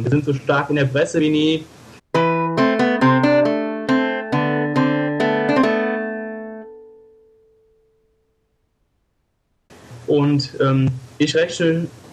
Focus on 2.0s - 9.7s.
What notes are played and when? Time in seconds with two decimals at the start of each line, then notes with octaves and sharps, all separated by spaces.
2.14 E3 B4
2.57 A3 C4
2.79 B3
3.01 C3 C4
3.23 D4
3.45 A3
3.89 A3 C4
4.32 D3 B3
4.76 D3 C4
5.20 A3 B3
5.49 D4
5.56 C4
5.63 A3 B3